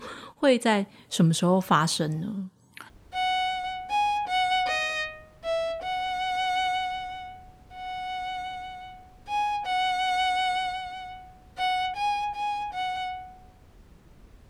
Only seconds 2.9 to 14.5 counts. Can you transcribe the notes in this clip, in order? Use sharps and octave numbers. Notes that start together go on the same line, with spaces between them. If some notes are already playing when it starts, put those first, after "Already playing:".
F#5
G#5
F#5
D#5
E5
F#5
F#5
G#5
F#5
F#5
G#5
G#5
F#5